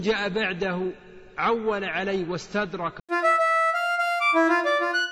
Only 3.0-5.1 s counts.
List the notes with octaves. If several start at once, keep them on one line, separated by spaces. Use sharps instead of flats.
F4
E5
E5
F5
F5
D6
E4
F4
D5
F4
F#6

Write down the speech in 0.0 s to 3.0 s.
جاء بعده عول عليه واستدرك